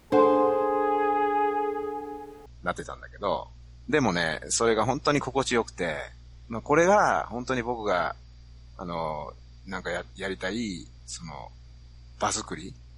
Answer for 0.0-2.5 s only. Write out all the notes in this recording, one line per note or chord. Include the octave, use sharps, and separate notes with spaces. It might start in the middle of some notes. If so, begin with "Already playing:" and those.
D4 G#4 A4 C5 F#5